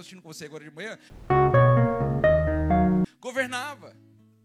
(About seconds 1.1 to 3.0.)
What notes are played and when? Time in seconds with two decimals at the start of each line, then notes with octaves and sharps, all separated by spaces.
1.30 C#2 F#4
1.54 B2 C#5
1.77 A#3
2.00 C#2
2.24 D#2 D#5
2.47 D#3
2.70 F#3 F5